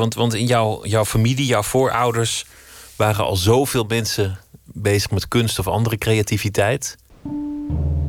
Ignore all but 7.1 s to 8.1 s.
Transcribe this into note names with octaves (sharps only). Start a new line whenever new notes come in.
D4
D#2 C#3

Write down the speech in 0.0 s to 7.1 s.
Want, want in jouw, jouw familie, jouw voorouders waren al zoveel mensen bezig met kunst of andere creativiteit.